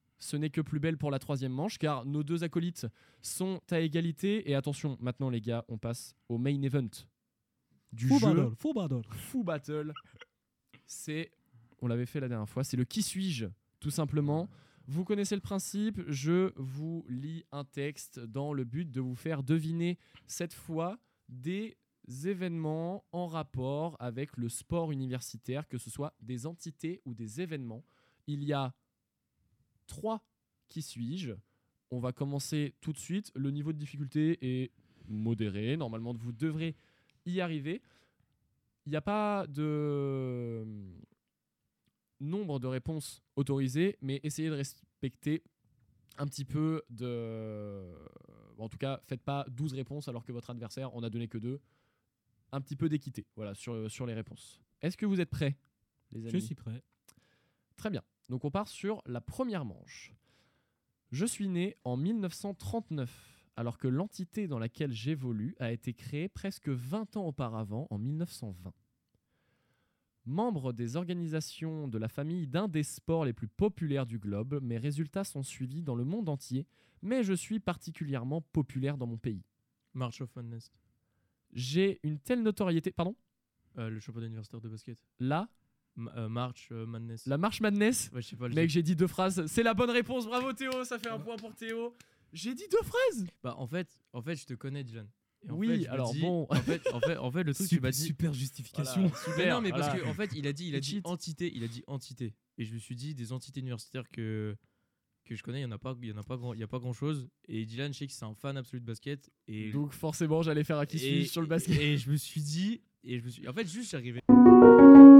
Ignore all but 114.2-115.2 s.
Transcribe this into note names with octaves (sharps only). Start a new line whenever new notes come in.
B3
F#4
A#4
C#4
C#4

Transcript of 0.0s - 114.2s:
ce n'est que plus belle pour la troisième manche car nos deux acolytes sont à égalité et attention, maintenant les gars, on passe au main event du Fou jeu battle, fou battle. Fou Battle. C'est, on l'avait fait la dernière fois, c'est le qui suis-je, tout simplement. Vous connaissez le principe, je vous lis un texte dans le but de vous faire deviner cette fois des événements en rapport avec le sport universitaire, que ce soit des entités ou des événements. Il y a trois qui suis-je? On va commencer tout de suite. Le niveau de difficulté est modéré. Normalement, vous devrez y arriver. Il n'y a pas de nombre de réponses autorisées, mais essayez de respecter un petit peu de... En tout cas, faites pas 12 réponses alors que votre adversaire en a donné que deux. Un petit peu d'équité voilà, sur, sur les réponses. Est-ce que vous êtes prêts, les amis? Je suis prêt. Très bien. Donc on part sur la première manche. Je suis né en 1939, alors que l'entité dans laquelle j'évolue a été créée presque 20 ans auparavant, en 1920. Membre des organisations de la famille d'un des sports les plus populaires du globe, mes résultats sont suivis dans le monde entier, mais je suis particulièrement populaire dans mon pays. March of Madness. J'ai une telle notoriété... Pardon? Euh, le championnat universitaire de basket. Là, M- euh, March euh, Madness. la marche madness Ouais, je sais pas. le- Mec, j'ai dit deux phrases. C'est la bonne réponse. Bravo Théo, ça fait un point pour Théo. J'ai dit deux phrases. Bah, en fait, en fait, je te connais, Dylan. Et Oui, fait, alors dis- bon. En fait, en fait, en fait, le truc, tu m'as Super, dit. super justification. Voilà, Mais super, non, mais parce qu'en en fait, il a dit, il a dit entité, il a dit entité. Et je me suis dit, des entités universitaires que que je connais, il y en a pas, il y en a pas grand, il y a pas grand chose. Et Dylan, je sais que c'est un fan absolu de basket. Et Donc forcément, j'allais faire un qui suis sur le basket. Et je me suis dit, et je me suis, en fait, juste j'arrivais.